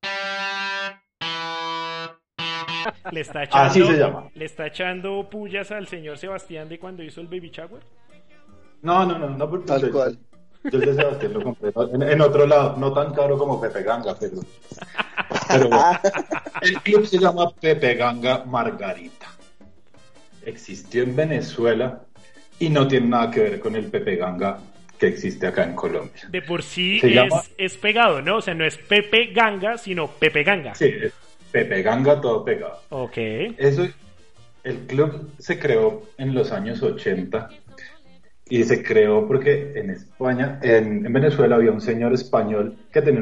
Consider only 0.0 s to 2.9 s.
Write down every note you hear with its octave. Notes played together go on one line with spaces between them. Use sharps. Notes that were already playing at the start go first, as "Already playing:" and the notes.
G3
E3
E3
E3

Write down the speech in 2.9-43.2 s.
Le está echando, Así se llama. Le está echando pullas al señor Sebastián de cuando hizo el baby shower. No, no, no, no. porque Tal yo- cual. Yo el de Sebastián lo compré en, en otro lado, no tan caro como Pepe Ganga, pero, pero bueno. El club se llama Pepe Ganga Margarita. Existió en Venezuela y no tiene nada que ver con el Pepe Ganga que existe acá en Colombia. De por sí es, llama- es pegado, ¿no? O sea, no es Pepe Ganga, sino Pepe Ganga. Sí, es Pepe Ganga todo pegado. Ok. Eso, el club se creó en los años 80 y se creó porque en España, en, en Venezuela había un señor español que tenía